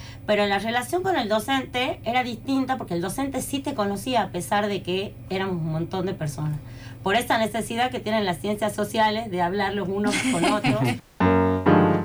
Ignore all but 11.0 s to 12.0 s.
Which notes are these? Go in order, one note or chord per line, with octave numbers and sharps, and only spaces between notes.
F#2 A#3
G2 D3 D#3 F3 G#3 D4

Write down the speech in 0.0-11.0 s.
pero la relación con el docente era distinta, porque el docente sí te conocía a pesar de que éramos un montón de personas. Por esa necesidad que tienen las ciencias sociales de hablar los unos con otros